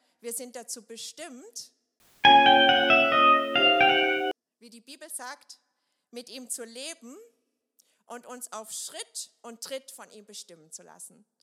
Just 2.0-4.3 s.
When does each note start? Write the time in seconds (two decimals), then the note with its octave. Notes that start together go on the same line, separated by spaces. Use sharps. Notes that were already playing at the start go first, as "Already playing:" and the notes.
2.25 A#3 C#4 F4 A4 C#5 G#5
2.46 G5
2.69 F#5
2.90 E5
3.12 D#5
3.56 D#4 G4 C5 E5 F5
3.81 G5
3.89 F#5